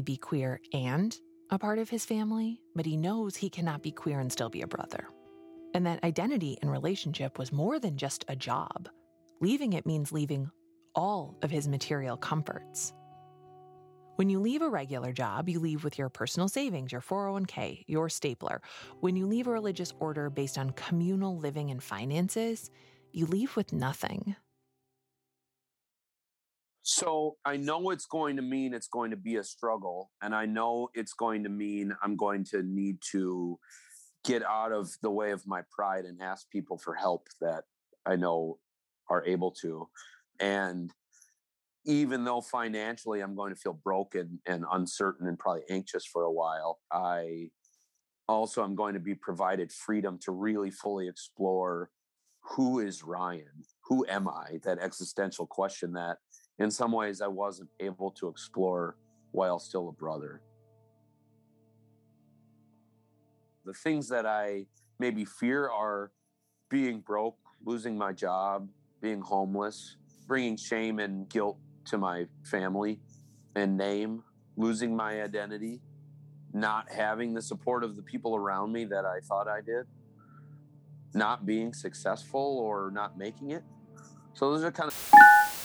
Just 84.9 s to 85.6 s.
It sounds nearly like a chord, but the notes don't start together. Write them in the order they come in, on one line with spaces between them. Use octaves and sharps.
G#5 A6 F#6